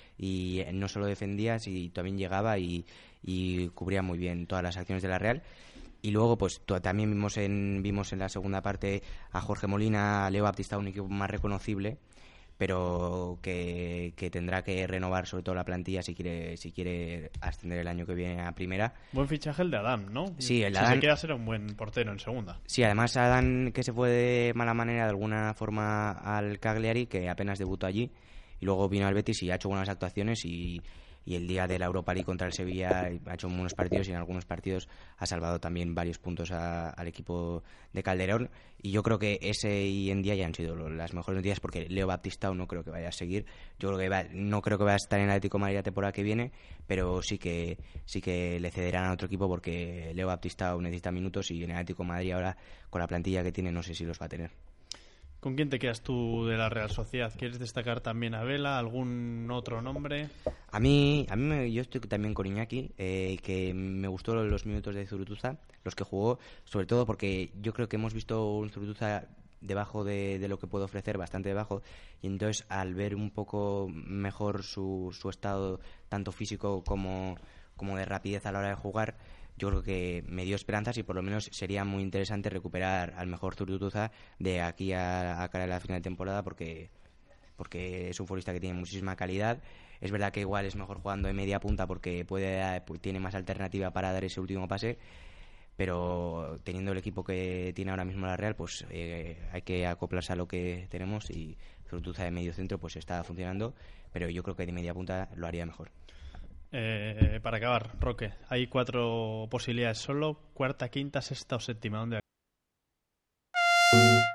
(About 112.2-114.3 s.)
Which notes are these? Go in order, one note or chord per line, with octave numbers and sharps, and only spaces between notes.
F5
A2 A#3 F#4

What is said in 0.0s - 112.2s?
y eh, no solo defendía, sino también llegaba y, y cubría muy bien todas las acciones de la Real. Y luego, pues también vimos en, vimos en la segunda parte a Jorge Molina, a Leo Baptista, un equipo más reconocible, pero que, que, tendrá que renovar sobre todo la plantilla si quiere si quiere ascender el año que viene a primera. Buen fichaje el de Adam, ¿no? Sí, el si Adam. se queda será un buen portero en segunda. Sí, además Adam que se fue de mala manera de alguna forma al Cagliari, que apenas debutó allí, y luego vino al Betis y ha hecho buenas actuaciones y y el día de la Europa League contra el Sevilla ha hecho unos partidos y en algunos partidos ha salvado también varios puntos a, al equipo de Calderón. Y yo creo que ese y en día ya han sido las mejores noticias porque Leo Baptistao no creo que vaya a seguir. Yo creo que va, no creo que vaya a estar en el Atlético Madrid la temporada que viene pero sí que sí que le cederán a otro equipo porque Leo Baptistao necesita minutos y en el Atlético Madrid ahora con la plantilla que tiene no sé si los va a tener ¿Con quién te quedas tú de la Real Sociedad? ¿Quieres destacar también a Vela? ¿Algún otro nombre? A mí, a mí yo estoy también con Iñaki, eh, que me gustó los minutos de Zurutuza, los que jugó, sobre todo porque yo creo que hemos visto un Zurutuza debajo de, de, lo que puede ofrecer, bastante debajo, y entonces al ver un poco mejor su, su estado, tanto físico como, como de rapidez a la hora de jugar, yo creo que me dio esperanzas y por lo menos sería muy interesante recuperar al mejor Zurutuza de aquí a, a cara de la final de temporada porque porque es un futbolista que tiene muchísima calidad. Es verdad que igual es mejor jugando en media punta porque puede pues, tiene más alternativa para dar ese último pase, pero teniendo el equipo que tiene ahora mismo la Real, pues eh, hay que acoplarse a lo que tenemos y Zurutuza de medio centro pues está funcionando, pero yo creo que de media punta lo haría mejor. Eh, para acabar, Roque, hay cuatro posibilidades solo, cuarta, quinta, sexta o séptima, ¿dónde va